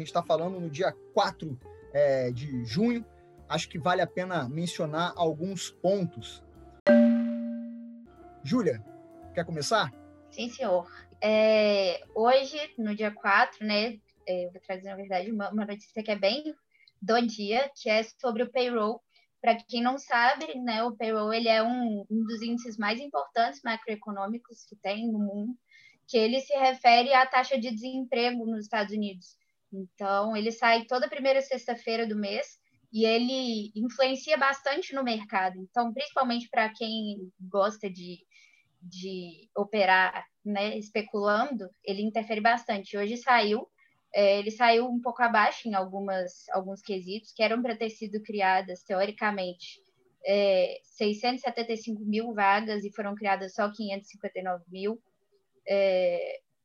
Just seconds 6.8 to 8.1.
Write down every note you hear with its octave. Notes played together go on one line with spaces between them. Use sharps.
A#3 D5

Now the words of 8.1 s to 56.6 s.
Júlia, quer começar? Sim, senhor. É, hoje, no dia 4, né, é, eu vou trazer, na verdade, uma, uma notícia que é bem do dia, que é sobre o payroll. Para quem não sabe, né, o payroll ele é um, um dos índices mais importantes macroeconômicos que tem no mundo, que ele se refere à taxa de desemprego nos Estados Unidos. Então, ele sai toda primeira sexta-feira do mês e ele influencia bastante no mercado. Então, principalmente para quem gosta de, de operar né, especulando, ele interfere bastante. Hoje saiu, é, ele saiu um pouco abaixo em algumas, alguns quesitos que eram para ter sido criadas, teoricamente, é, 675 mil vagas e foram criadas só 559 mil. É,